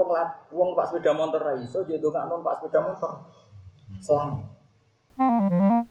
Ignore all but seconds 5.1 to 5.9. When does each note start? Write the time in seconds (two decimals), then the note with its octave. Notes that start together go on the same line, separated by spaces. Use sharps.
5.20 C4
5.29 A#3
5.40 G3
5.50 F3
5.60 G3
5.70 A#3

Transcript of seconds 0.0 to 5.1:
uang lat, uang pak sepeda motor raiso, jadi nggak non pak sepeda motor. Selang.